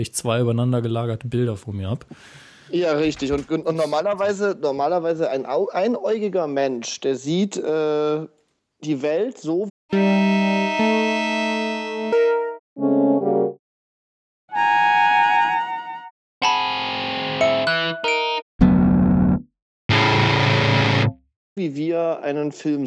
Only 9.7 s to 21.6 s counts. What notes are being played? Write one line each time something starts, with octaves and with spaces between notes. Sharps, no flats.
G3 D#4 E5
A3
A#4
C#3 G#3 A3 C4 C#4
C#3 G3 A#3 F#4 G4 A#4
F#5 G#5 A#5
C4 G#4 F#5 A5 B5
E5 C#7
E3 F#6
D#4 A#4 D7
F1 D2 F#3 B3
A2 C#3